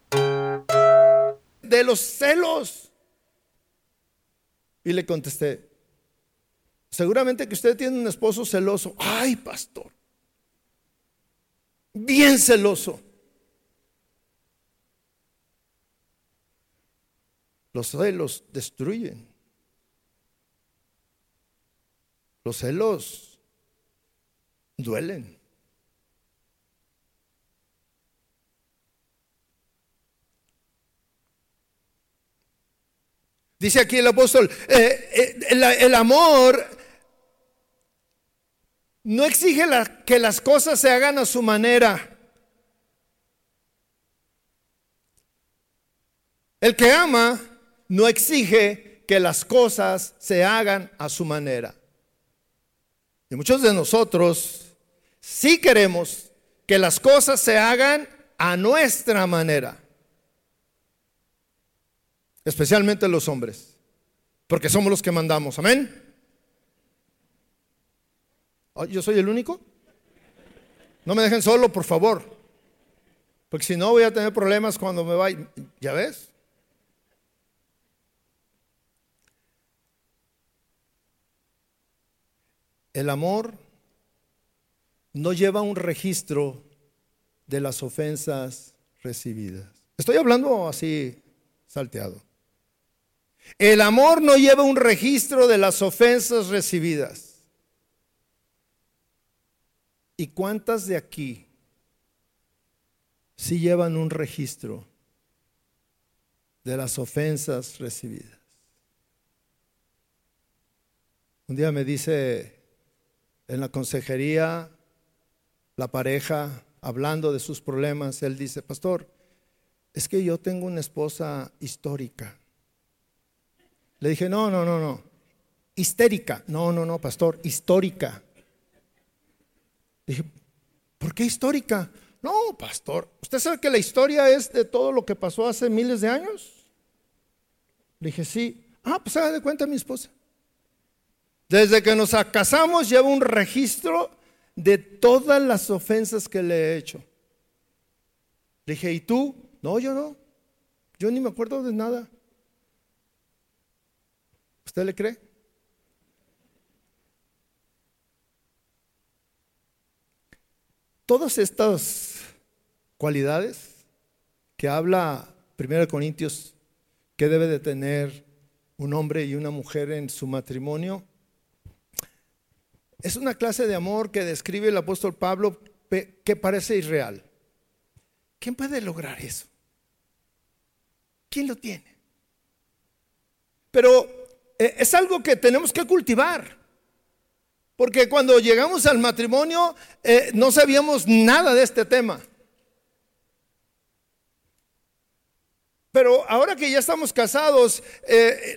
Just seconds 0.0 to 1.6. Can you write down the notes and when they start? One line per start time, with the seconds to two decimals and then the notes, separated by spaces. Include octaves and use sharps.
0.12 C#3 G5
0.69 C#3 E5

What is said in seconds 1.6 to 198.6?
de los celos. Y le contesté, seguramente que usted tiene un esposo celoso. Ay, pastor, bien celoso. Los celos destruyen. Los celos duelen. Dice aquí el apóstol, eh, eh, el, amor no exige que las cosas se hagan a su manera. El que ama no exige que las cosas se hagan a su manera. Y muchos de nosotros sí queremos que las cosas se hagan a nuestra manera. Especialmente los hombres. Porque somos los que mandamos. Amén. ¿Yo soy el único? No me dejen solo, por favor. Porque si no voy a tener problemas cuando me vaya. ¿Ya ves? El amor no lleva un registro de las ofensas recibidas. Estoy hablando así salteado. El amor no lleva un registro de las ofensas recibidas. ¿Y cuántas de aquí sí llevan un registro de las ofensas recibidas? Un día me dice en la consejería, la pareja, hablando de sus problemas, él dice, pastor, es que yo tengo una esposa histórica. Le dije, no, no, no, no, histérica. No, no, no, pastor, histórica. Dije, ¿por qué histórica? No, pastor, ¿usted sabe que la historia es de todo lo que pasó hace miles de años? Le dije, sí. Ah, pues haga de cuenta mi esposa. Desde que nos casamos lleva un registro de todas las ofensas que le he hecho. Le dije, ¿y tú? No, yo no. Yo ni me acuerdo de nada. ¿Usted le cree? Todas estas cualidades que habla 1 Corintios que debe de tener un hombre y una mujer en su matrimonio, es una clase de amor que describe el apóstol Pablo que parece irreal. ¿Quién puede lograr eso? ¿Quién lo tiene? Pero es algo que tenemos que cultivar. Porque cuando llegamos al matrimonio eh, no sabíamos nada de este tema. Pero ahora que ya estamos casados, eh,